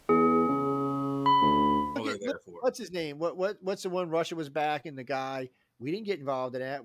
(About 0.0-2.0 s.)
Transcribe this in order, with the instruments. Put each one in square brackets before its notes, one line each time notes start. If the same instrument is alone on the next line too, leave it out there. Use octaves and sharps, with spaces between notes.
[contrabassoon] E2 [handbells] G#4
[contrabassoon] C#3
[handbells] B5
[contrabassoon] D2